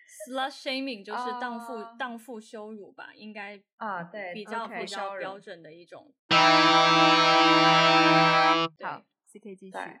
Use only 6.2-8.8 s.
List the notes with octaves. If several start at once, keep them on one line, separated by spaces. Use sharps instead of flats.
E3 D#4 E4 G5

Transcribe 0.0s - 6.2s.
slut shaming 就是荡妇荡妇羞辱吧？应该啊，对，比较比较标准的一种。